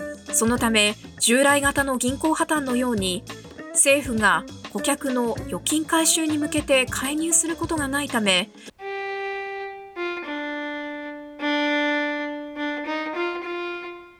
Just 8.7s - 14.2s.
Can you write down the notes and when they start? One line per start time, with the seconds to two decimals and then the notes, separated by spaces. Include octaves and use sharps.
8.81 G4
9.97 F4
10.26 D4
11.40 D4
12.57 D4
12.86 D#4
13.15 F4
13.44 F4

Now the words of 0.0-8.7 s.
そのため、従来型の銀行破綻のように、政府が顧客の預金回収に向けて介入することがないため、